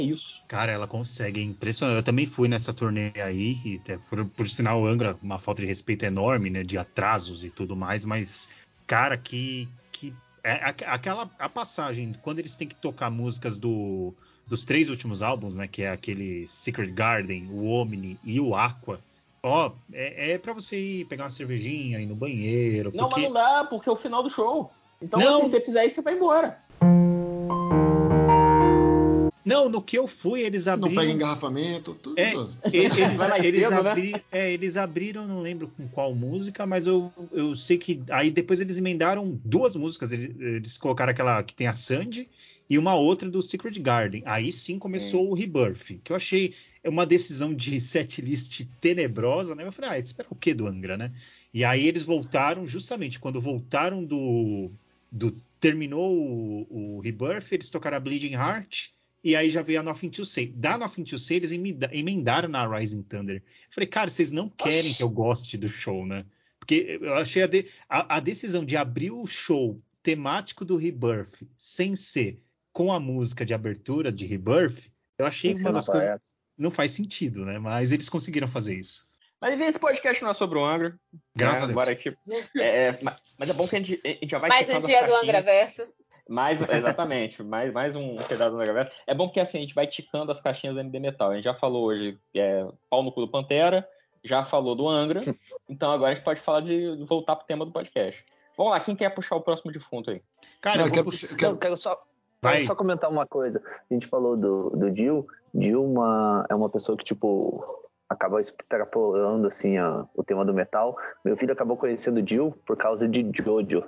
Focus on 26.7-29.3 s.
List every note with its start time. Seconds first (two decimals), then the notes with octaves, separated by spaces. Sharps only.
26.81 F3
27.50 C6
27.71 D#2
28.10 D#2
28.28 A#5
28.60 F4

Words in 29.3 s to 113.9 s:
Não, no que eu fui, eles abriram. Não pega engarrafamento, tudo. É, eles, eles, cedo, abri... né? é, eles, abriram, não lembro com qual música, mas eu, eu sei que. Aí depois eles emendaram duas músicas. Eles, eles colocaram aquela que tem a Sandy e uma outra do Secret Garden. Aí sim começou é. o Rebirth, que eu achei uma decisão de setlist tenebrosa, né? Eu falei, ah, espera o que do Angra, né? E aí eles voltaram, justamente quando voltaram do. Do terminou o, o Rebirth, eles tocaram a Bleeding Heart e aí já veio a Nothing to Say. Da Nothing to Say, eles emendaram na Rising Thunder. Eu falei, cara, vocês não querem Oxi. que eu goste do show, né? Porque eu achei a, de, a, a, decisão de abrir o show temático do Rebirth sem ser com a música de abertura de Rebirth, eu achei uma das coisas. Não faz sentido, né? Mas eles conseguiram fazer isso. Mas esse podcast não é sobre o Angra. Graças né? a Deus. Agora, tipo, é, é mas é bom que a gente, a gente já vai Mais um dia do Angra Verso. Mais, exatamente, mais, mais um pedaço da gaveta. É bom que assim, a gente vai ticando as caixinhas do MD Metal. A gente já falou hoje é, pau no cu do Pantera, já falou do Angra, então agora a gente pode falar de, de voltar pro tema do podcast. Vamos lá, quem quer puxar o próximo defunto aí? Cara, Não, eu, quero, puxar, eu quero... quero só, quero só comentar uma coisa. A gente falou do, do Jill. Jill uma, é uma pessoa que, tipo, acabou extrapolando assim ó, o tema do metal. Meu filho acabou conhecendo Jill por causa de Jojo.